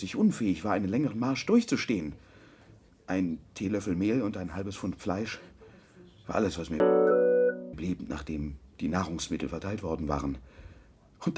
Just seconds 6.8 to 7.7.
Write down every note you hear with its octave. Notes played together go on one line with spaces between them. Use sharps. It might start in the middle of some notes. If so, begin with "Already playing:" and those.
Already playing: F#3 B3 D4 A4
B4